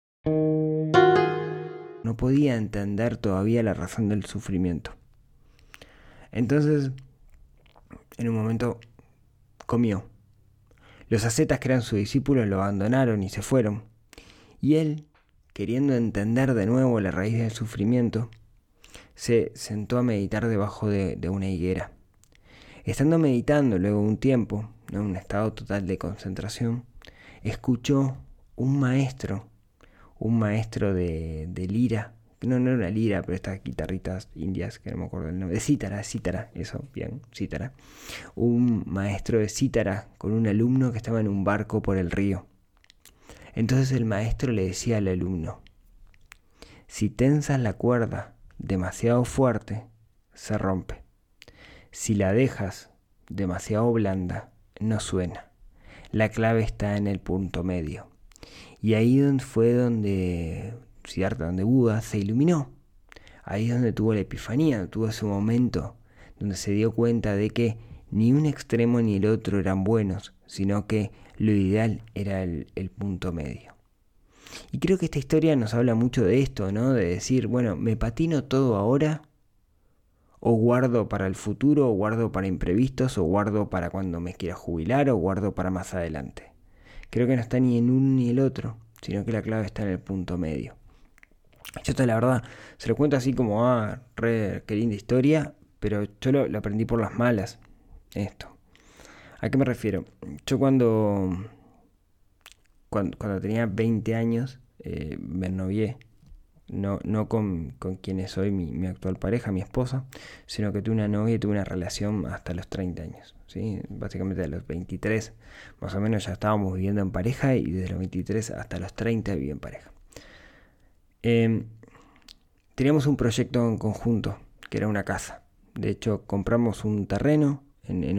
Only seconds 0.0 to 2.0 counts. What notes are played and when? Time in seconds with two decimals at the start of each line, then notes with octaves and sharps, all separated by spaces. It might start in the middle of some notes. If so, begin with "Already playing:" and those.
0.26 D#3
0.94 F4 F#4
1.15 G#4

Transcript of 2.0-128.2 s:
no podía entender todavía la razón del sufrimiento. Entonces, en un momento, comió. Los ascetas que eran sus discípulos lo abandonaron y se fueron. Y él, queriendo entender de nuevo la raíz del sufrimiento, se sentó a meditar debajo de, una higuera. Estando meditando luego un tiempo, en un estado total de concentración, escuchó un maestro, un maestro de, de lira, no, no era una lira, pero estas guitarritas indias, que no me acuerdo el nombre, de cítara, cítara, eso, bien, cítara. Un maestro de cítara con un alumno que estaba en un barco por el río. Entonces el maestro le decía al alumno, si tensas la cuerda demasiado fuerte, se rompe. Si la dejas demasiado blanda, no suena. La clave está en el punto medio. Y ahí fue donde Siddhartha, donde Buda se iluminó. Ahí es donde tuvo la epifanía, tuvo ese momento donde se dio cuenta de que ni un extremo ni el otro eran buenos, sino que lo ideal era el, punto medio. Y creo que esta historia nos habla mucho de esto, ¿no? De decir, bueno, ¿me patino todo ahora? ¿O guardo para el futuro? ¿O guardo para imprevistos? ¿O guardo para cuando me quiera jubilar? ¿O guardo para más adelante? Creo que no está ni en uno ni el otro, sino que la clave está en el punto medio. Yo la verdad, se lo cuento así como, ah, re, qué linda historia, pero yo lo, aprendí por las malas, esto. ¿A qué me refiero? Yo cuando, cuando, tenía 20 años, eh, me novié, no, no con, con quien soy mi, mi, actual pareja, mi esposa, sino que tuve una novia y tuve una relación hasta los 30 años. ¿sí? Básicamente a los 23, más o menos ya estábamos viviendo en pareja y desde los 23 hasta los 30 viví en pareja. Em, teníamos un proyecto en conjunto, que era una casa. De hecho, compramos un terreno en,